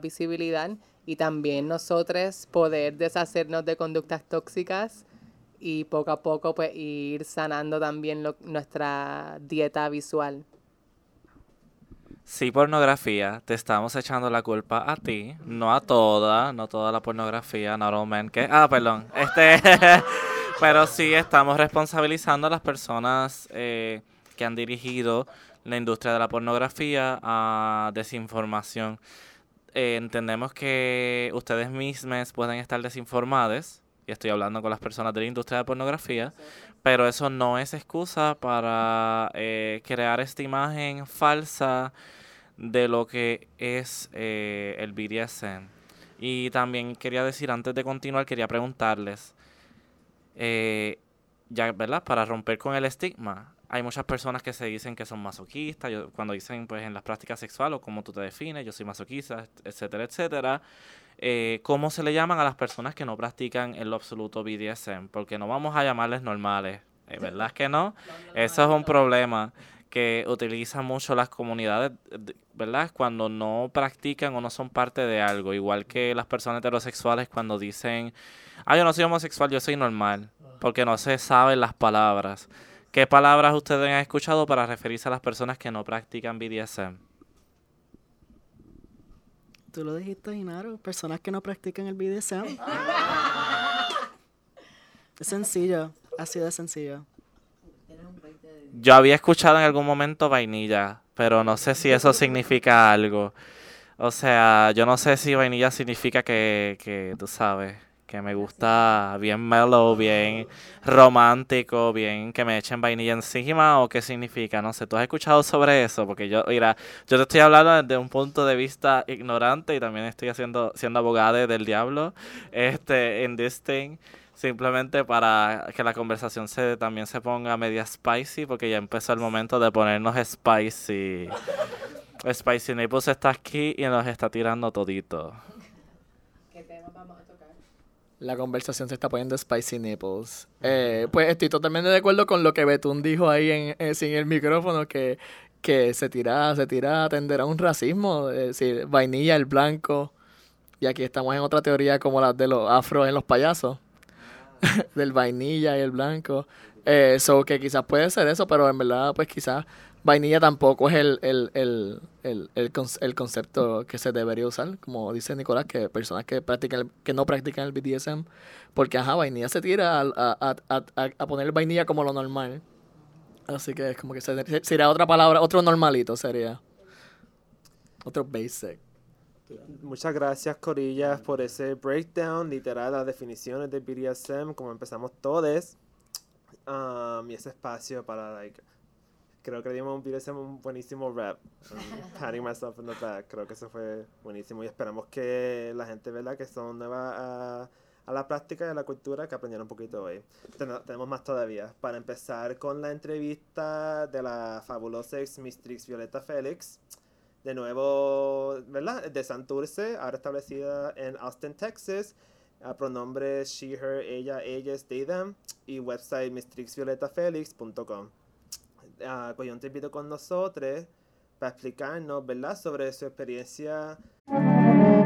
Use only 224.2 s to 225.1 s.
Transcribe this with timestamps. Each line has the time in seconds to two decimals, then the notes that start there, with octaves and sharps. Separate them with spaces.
224.30 D3 F#3 A3 C#4 D4
224.41 C4
224.52 B3
224.63 A#3
224.72 G#3